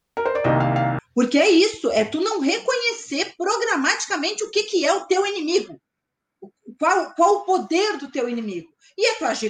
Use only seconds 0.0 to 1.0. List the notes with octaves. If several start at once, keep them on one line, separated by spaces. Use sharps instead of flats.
A#4
C5
D5
C2 C3 D#3 A#3 D#5
F5
F5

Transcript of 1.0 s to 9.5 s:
Porque é isso, é tu não reconhecer programaticamente o que, que é o teu inimigo. Qual, qual o poder do teu inimigo? E é tu agir